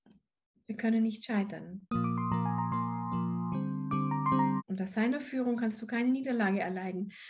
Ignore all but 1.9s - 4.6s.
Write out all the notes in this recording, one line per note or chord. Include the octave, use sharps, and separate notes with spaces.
A#2 F3 A#3 D#6
D6
C6
A#2 F3 A#3 A#5
G#5
A#5
A#2 F3 A#3 C6
A#2 F3 A#3
D3 G3 C4
D3 G3 C4 D6
A#5
C6
D3 G3 C4
A#5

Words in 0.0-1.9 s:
wir können nicht scheitern.